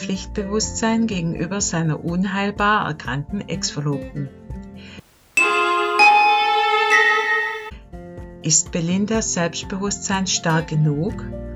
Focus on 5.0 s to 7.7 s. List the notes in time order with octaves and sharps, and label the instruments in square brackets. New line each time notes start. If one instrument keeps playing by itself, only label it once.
[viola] F4 G#4 [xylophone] E7
[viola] A4 A5 [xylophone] G#5
[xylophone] A#6 B6 E7